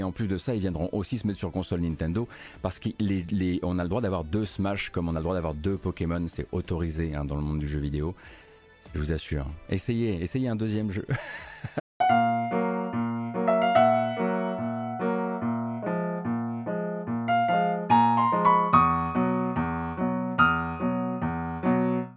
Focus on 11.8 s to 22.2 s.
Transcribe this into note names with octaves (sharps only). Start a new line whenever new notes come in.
F#5
A#2 F5
F#3 A#3
A#2
F#3 A#3
E5
F5
A#2 E5 F#5
F#3 A#3
A#2
F#3 A#3
A#2
F3 G#3
A#2
F3 G#3
A#2
F5
F3 G#3 F5
A#2 G#5 A#5
A#5 C6
F3 G#3
B5 C#6
E2 C#6 D#6
B2 F#3
E2
B2 F#3
E2 D#6 F6
B2 F#3
E2
B2 F#3